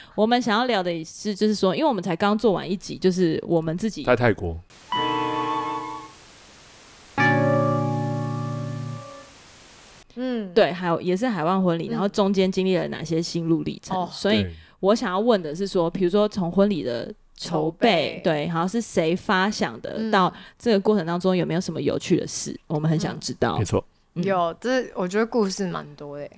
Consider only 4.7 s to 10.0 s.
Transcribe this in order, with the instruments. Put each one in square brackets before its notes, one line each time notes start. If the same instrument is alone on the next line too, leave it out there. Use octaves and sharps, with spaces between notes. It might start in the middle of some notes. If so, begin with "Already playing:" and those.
[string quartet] B2 D3 D#3 [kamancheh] A5 C#6 [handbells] B5
[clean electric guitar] A#2 D3 F#3 [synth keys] C#4 D5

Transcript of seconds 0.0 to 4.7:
我们想要聊的是，就是说，因为我们才刚做完一集，就是我们自己在泰国。